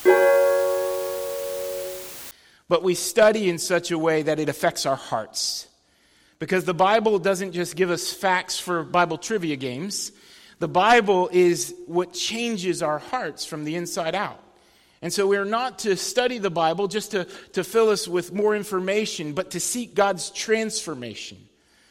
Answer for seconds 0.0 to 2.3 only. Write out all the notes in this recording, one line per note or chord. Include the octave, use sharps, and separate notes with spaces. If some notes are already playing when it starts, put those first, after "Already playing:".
F#4 A#4 C#5 G#5